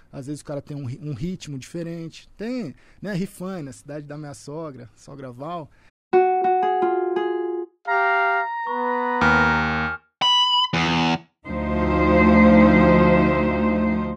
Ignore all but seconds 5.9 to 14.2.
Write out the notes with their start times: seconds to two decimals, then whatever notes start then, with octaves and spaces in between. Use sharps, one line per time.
6.13 F#4
6.44 F#4
6.62 G#4
6.82 F4
7.16 G#4
7.87 G4 F5 A#5
8.67 B3 B4 C#6
9.21 D#2 G#5 D6 F6
10.22 B5
10.74 E2
11.46 D2 F3 A3 D#4 C5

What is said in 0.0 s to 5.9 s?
Às vezes o cara tem um, um ritmo diferente. Tem, né, Rifane, a cidade da minha sogra, sogra Val.